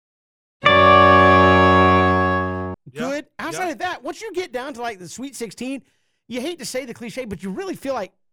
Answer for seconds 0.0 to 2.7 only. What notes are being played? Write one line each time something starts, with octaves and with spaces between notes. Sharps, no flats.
F#2 C#5 D5